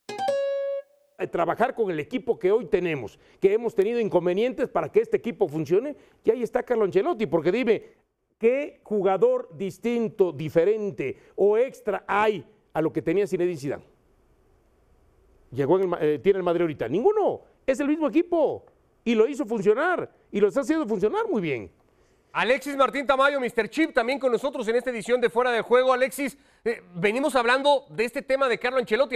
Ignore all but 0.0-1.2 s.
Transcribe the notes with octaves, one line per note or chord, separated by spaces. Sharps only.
G#4
G5
C#5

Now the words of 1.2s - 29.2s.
eh, trabajar con el equipo que hoy tenemos, que hemos tenido inconvenientes para que este equipo funcione? Y ahí está Carlo Ancelotti, porque dime, ¿qué jugador distinto, diferente o extra hay a lo que tenía Zinedine Zidane? Llegó en el eh, tiene el Madrid ahorita. Ninguno. Es el mismo equipo. Y lo hizo funcionar. Y lo está haciendo funcionar muy bien. Alexis Martín Tamayo, Mr. Chip, también con nosotros en esta edición de Fuera de Juego. Alexis, eh, venimos hablando de este tema de Carlo Ancelotti.